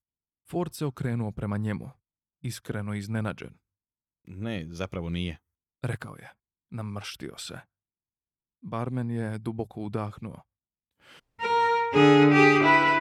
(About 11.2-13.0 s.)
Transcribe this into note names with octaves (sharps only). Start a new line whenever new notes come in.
A#4
D3 G#4
G4 G#4
E4 B4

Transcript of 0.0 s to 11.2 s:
Ford se okrenuo prema njemu, iskreno iznenađen. Ne, zapravo nije. Rekao je, namrštio se. Barmen je duboko udahnuo.